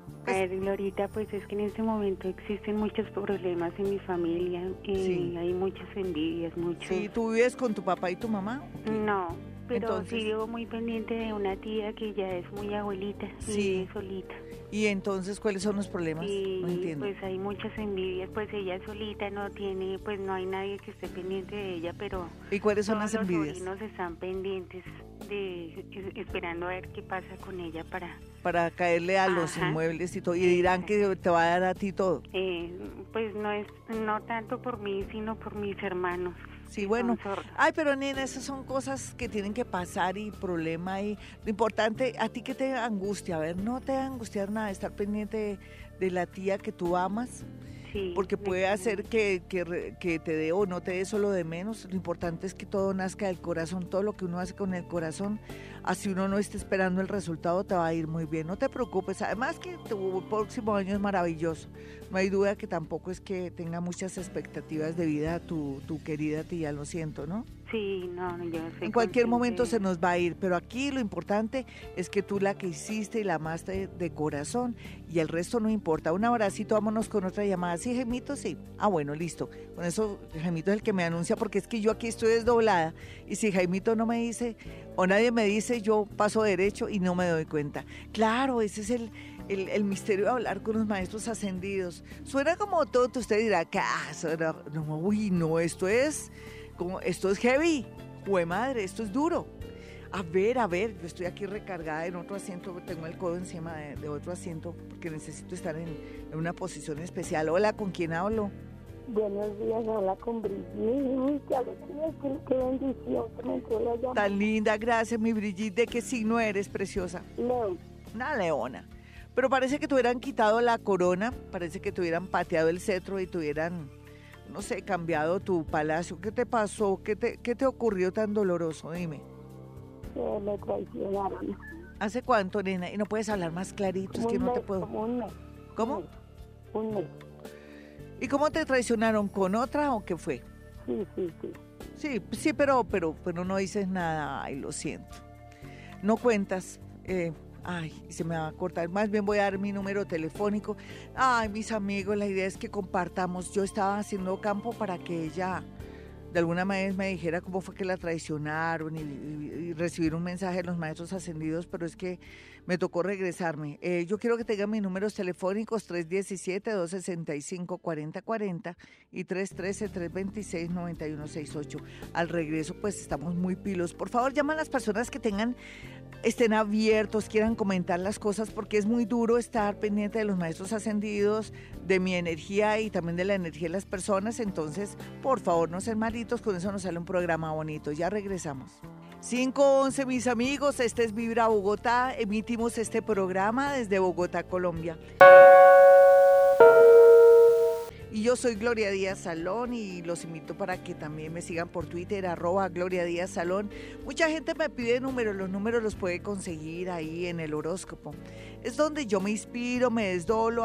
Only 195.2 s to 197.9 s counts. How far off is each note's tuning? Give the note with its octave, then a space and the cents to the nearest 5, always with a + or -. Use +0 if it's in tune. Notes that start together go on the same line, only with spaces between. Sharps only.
C#5 +0 F#5 +0
A#4 -5 E5 -25